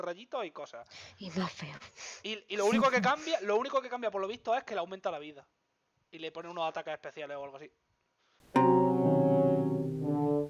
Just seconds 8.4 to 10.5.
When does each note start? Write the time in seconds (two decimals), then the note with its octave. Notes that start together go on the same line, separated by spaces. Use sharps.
8.56 C3 F#3 C#4 F#4 A#5
9.02 B2 D#3
10.02 D3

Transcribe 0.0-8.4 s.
rayitos y cosas. Y más feo. Y, y lo único que cambia, lo único que cambia por lo visto es que le aumenta la vida. Y le pone unos ataques especiales o algo así.